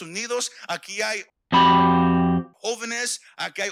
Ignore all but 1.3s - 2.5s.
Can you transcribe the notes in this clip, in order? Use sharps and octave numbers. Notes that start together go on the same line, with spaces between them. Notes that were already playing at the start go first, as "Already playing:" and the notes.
F2 C4 F#4 G4 B5